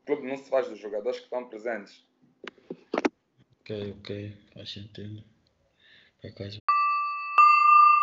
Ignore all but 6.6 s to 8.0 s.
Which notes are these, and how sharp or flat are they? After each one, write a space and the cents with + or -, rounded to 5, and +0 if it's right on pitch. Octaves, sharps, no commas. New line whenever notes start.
D6 -5
D6 +35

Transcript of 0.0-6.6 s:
clube não se faz dos jogadores que estão presentes. Ok, ok, faz sentido. Por acaso,